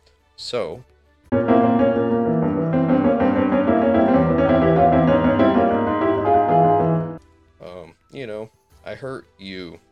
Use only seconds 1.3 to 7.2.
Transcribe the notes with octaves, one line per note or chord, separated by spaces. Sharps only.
A#2 C#4
A#3 C4 E4
A#2 C4
A#3 C#4
A#2
A#3
E3
G2
E3
E3 C4
G2 C4
A#3 C#4
G2 C4
G2 C4
G2 C#4
A#3 E4
A#3 C#4
C4 E4
G3
C4
E2 C#4
E3
C#4
E2 C4 E4
E3 E4 G4
E2 C#4 F4
E2 C4 E4
G#2 C#4
G#2 C#4
G3 C4 E4
A#3 C#4 F4
G#2
G#2
G#2 E4 G4
G#2
F4 G#4
G#2
E3 F4 G#4
G#2
E3